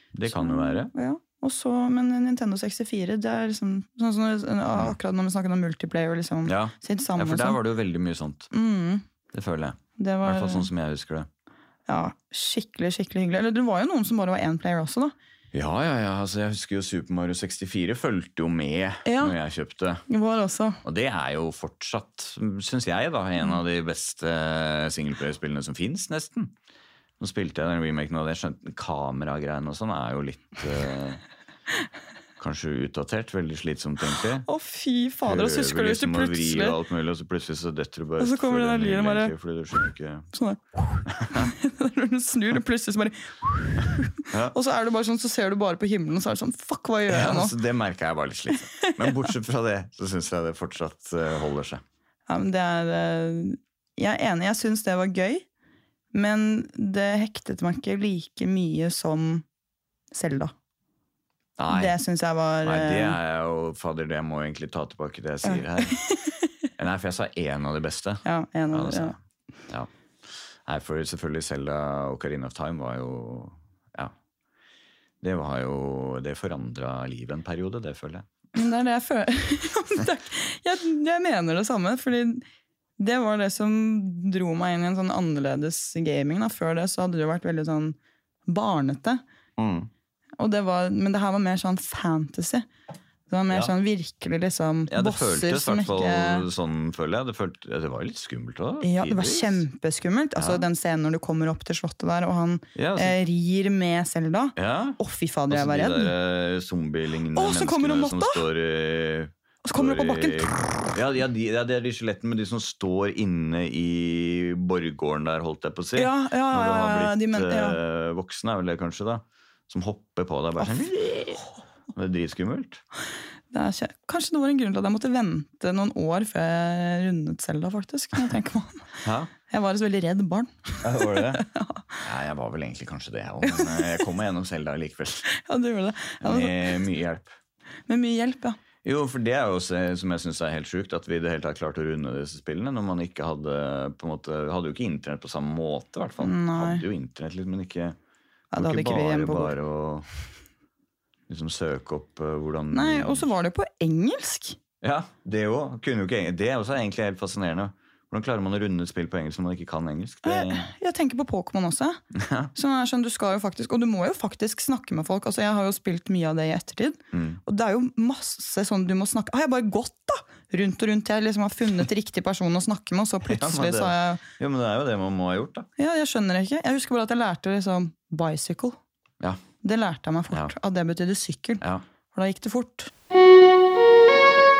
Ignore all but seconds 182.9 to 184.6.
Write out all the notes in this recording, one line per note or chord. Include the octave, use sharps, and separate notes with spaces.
F#4
A#4
C#5